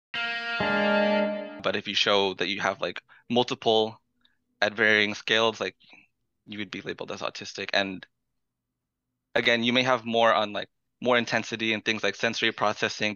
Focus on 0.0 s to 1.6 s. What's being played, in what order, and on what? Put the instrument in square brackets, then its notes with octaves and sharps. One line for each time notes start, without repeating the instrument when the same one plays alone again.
[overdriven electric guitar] A#3
[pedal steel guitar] G#3 D4 [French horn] D#5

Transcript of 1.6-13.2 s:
but if you show that you have like multiple at varying scales, like you would be labeled as autistic. And again, you may have more on like more intensity and things like sensory processing,